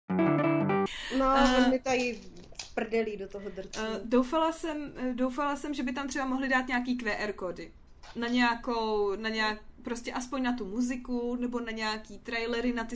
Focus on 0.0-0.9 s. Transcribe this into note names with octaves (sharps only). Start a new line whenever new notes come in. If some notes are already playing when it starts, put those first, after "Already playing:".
F#2
E4
D3
D4
D3 E4
G2
G4